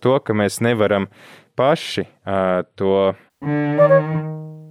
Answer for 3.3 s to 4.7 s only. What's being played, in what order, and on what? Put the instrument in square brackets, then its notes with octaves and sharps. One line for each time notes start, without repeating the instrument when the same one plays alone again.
[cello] D3
[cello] D#3 [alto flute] D5
[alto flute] C#5